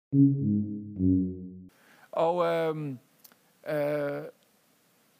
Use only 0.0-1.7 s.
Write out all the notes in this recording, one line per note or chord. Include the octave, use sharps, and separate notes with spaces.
C#3
G#2
F#2